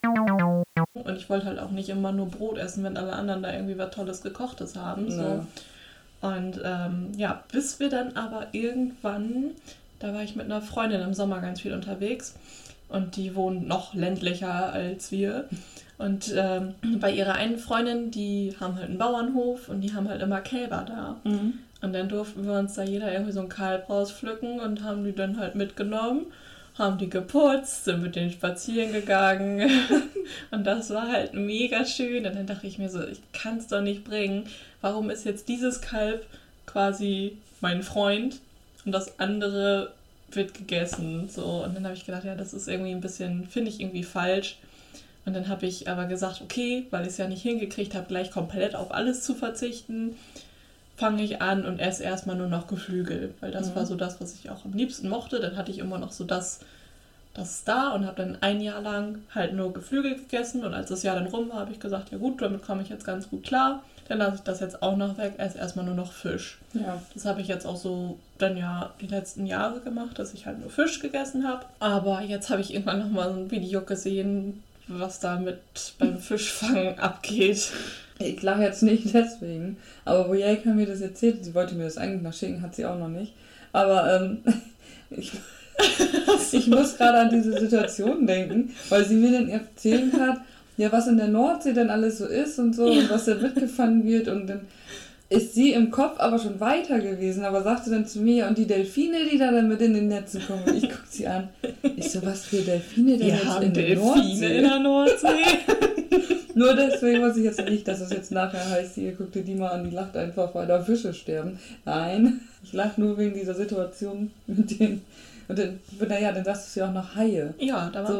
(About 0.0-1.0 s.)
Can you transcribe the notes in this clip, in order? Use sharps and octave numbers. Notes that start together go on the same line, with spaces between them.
A#3
A3
G3
F3
E3